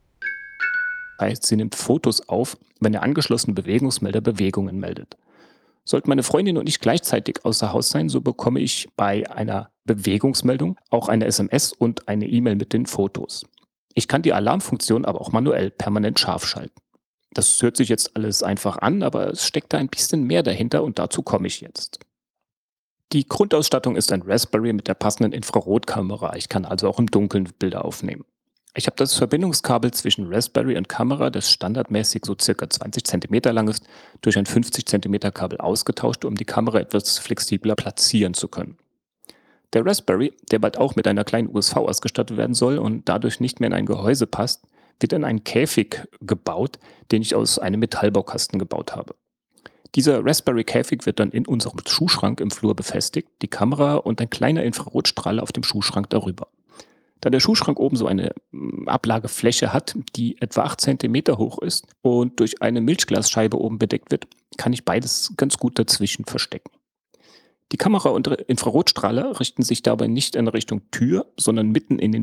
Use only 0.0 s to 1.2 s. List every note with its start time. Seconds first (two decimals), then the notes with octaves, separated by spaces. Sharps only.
0.22 G6 G#6 C#7
0.60 F6 F#6 G#6 A6 C#7 E7
0.74 F#6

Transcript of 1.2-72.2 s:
heißt, sie nimmt Fotos auf, wenn der angeschlossene Bewegungsmelder Bewegungen meldet. Sollten meine Freundin und ich gleichzeitig außer Haus sein, so bekomme ich bei einer Bewegungsmeldung auch eine SMS und eine E-Mail mit den Fotos. Ich kann die Alarmfunktion aber auch manuell permanent scharf schalten. Das hört sich jetzt alles einfach an, aber es steckt da ein bisschen mehr dahinter und dazu komme ich jetzt. Die Grundausstattung ist ein Raspberry mit der passenden Infrarotkamera. Ich kann also auch im Dunkeln Bilder aufnehmen. Ich habe das Verbindungskabel zwischen Raspberry und Kamera, das standardmäßig so circa 20 cm lang ist, durch ein 50 cm Kabel ausgetauscht, um die Kamera etwas flexibler platzieren zu können. Der Raspberry, der bald auch mit einer kleinen USV ausgestattet werden soll und dadurch nicht mehr in ein Gehäuse passt, wird in einen Käfig gebaut, den ich aus einem Metallbaukasten gebaut habe. Dieser Raspberry-Käfig wird dann in unserem Schuhschrank im Flur befestigt, die Kamera und ein kleiner Infrarotstrahl auf dem Schuhschrank darüber. Da der Schuhschrank oben so eine mm, Ablagefläche hat, die etwa 8 cm hoch ist und durch eine Milchglasscheibe oben bedeckt wird, kann ich beides ganz gut dazwischen verstecken. Die Kamera und Infrarotstrahler richten sich dabei nicht in Richtung Tür, sondern mitten in den